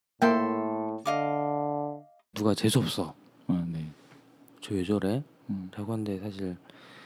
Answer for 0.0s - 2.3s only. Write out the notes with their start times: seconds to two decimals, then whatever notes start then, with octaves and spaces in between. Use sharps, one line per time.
0.22 A2 A#3 A4 E5 G5 C6
1.06 D3 D#5 F5 D6